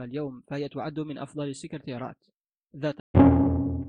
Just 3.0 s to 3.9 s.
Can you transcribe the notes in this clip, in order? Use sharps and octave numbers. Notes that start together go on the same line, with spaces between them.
E1 F2 C#4